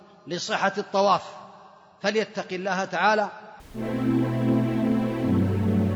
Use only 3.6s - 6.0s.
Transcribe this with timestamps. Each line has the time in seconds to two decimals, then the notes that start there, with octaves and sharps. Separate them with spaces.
3.73 B2 A3 C4 E4
5.23 G2 F#3 A3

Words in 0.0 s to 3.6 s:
لصحة الطواف. فليتق الله تعالى